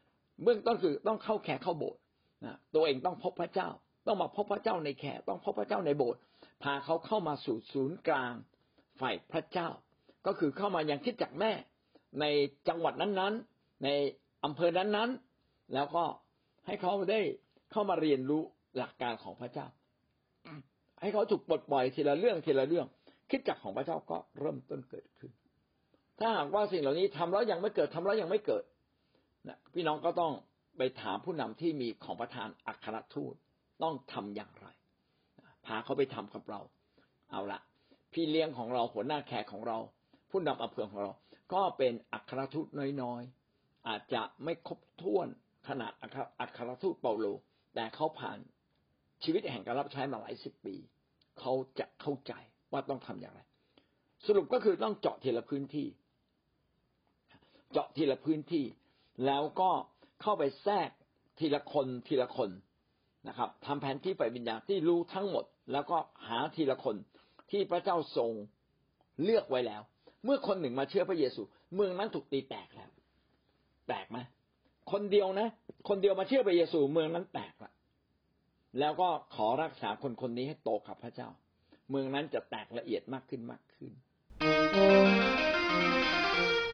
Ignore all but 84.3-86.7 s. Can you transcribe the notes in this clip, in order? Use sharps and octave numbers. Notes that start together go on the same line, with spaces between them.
D#3 D#4
G3 D#4
C4
A#3
C4
D#4
F4
F3 D#4
C4
C4
D#4
F4
G4
F3 A#4